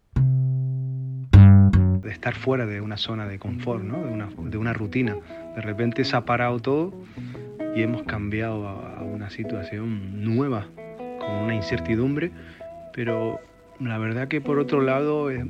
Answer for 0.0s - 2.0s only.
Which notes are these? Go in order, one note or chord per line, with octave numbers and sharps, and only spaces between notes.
C3
G2
F#2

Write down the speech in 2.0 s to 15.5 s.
de estar fuera de una zona de confort, ¿no? de, una, de una rutina. De repente se ha parado todo y hemos cambiado a, a una situación nueva, con una incertidumbre, pero la verdad que por otro lado es,